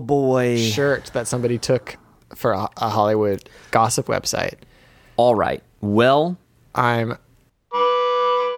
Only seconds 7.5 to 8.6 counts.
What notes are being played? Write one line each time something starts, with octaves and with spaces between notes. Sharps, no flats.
B4 D6